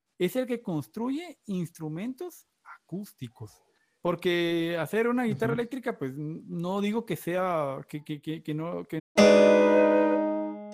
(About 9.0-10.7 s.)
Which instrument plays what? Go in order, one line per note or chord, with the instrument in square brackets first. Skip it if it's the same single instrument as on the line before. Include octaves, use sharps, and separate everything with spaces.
[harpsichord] G#3 [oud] D4 F#4 D5 [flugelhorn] D#4 [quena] B4